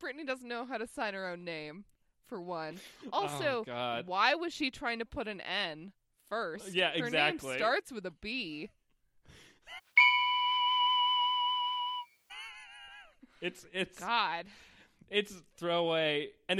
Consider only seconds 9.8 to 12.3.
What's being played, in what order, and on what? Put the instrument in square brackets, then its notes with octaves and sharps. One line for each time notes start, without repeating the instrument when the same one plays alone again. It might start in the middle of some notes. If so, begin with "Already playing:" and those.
[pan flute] B5 [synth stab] C#7 D7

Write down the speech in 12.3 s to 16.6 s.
it's it's God. It's throwaway, and